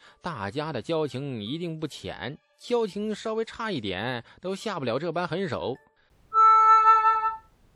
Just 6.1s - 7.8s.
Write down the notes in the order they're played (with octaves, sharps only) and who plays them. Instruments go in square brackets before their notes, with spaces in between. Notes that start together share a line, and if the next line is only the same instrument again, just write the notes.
[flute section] A4 A5 E6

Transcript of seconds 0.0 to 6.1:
大家的交情一定不浅。交情稍微差一点，都下不了这般狠手。